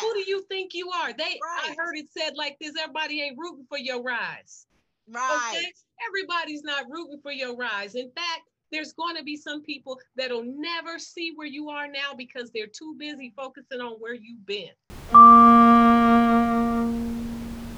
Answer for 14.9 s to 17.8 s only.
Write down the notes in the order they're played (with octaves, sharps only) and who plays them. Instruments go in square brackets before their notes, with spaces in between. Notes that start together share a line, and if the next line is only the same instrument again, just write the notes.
[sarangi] A#3 [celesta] D6